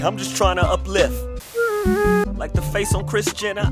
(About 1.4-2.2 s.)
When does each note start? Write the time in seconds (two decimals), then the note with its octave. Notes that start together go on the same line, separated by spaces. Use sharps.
1.55 A#4
1.69 G#4
1.84 G#3 F#4
1.96 G#4
2.05 F#3